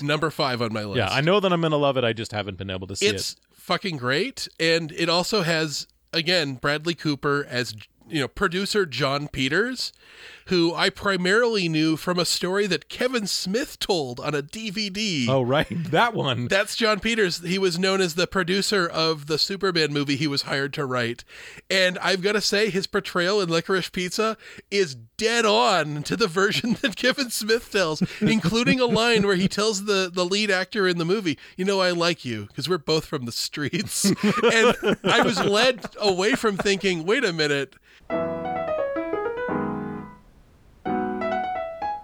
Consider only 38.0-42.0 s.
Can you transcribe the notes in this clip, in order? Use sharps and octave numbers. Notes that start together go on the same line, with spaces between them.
F#2 E3 B3 E5
F#5
E5
D#5
C#5
E4
G#4
A#4
B4
F#2 D#3 G#3 B3
G#2 F#3 B3 F#5
E5
F#5
F#5
E5
G#5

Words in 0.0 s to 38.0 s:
number five on my list. Yeah, I know that I'm going to love it. I just haven't been able to see it's it. It's fucking great and it also has again bradley cooper as you know producer john peters who i primarily knew from a story that kevin smith told on a dvd Oh, right. That one. that's John Peters. He was known as the producer of the Superman movie he was hired to write. And I've got to say, his portrayal in Licorice Pizza is dead on to the version that Kevin Smith tells, including a line where he tells the, the lead actor in the movie, You know, I like you because we're both from the streets. and I was led away from thinking, Wait a minute.